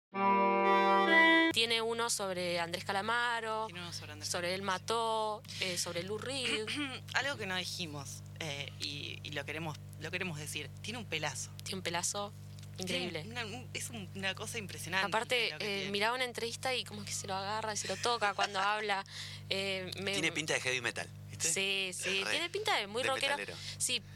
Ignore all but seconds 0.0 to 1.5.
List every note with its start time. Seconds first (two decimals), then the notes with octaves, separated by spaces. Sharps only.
0.15 A#2 G3
0.62 G4
1.07 E4